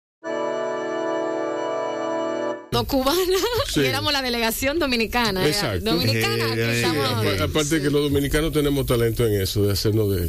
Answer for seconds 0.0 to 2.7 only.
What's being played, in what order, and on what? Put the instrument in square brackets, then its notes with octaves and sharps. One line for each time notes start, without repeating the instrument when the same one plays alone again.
[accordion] B2 D3 E4 D5 F#6